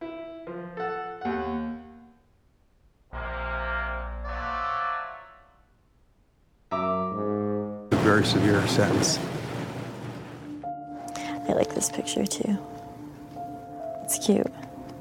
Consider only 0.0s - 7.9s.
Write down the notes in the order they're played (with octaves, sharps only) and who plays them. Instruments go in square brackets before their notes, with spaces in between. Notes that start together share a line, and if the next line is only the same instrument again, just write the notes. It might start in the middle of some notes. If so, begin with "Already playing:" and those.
[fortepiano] E4
F3
A4 F#5
D#2 F#5
[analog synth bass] A#1 [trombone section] C3 A#3
[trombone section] F3 F#3 A3 [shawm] D5
[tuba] F#2 [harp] E5 A#5 D6
[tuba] G#2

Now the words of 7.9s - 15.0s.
a very severe sentence. I like this picture too. It's cute.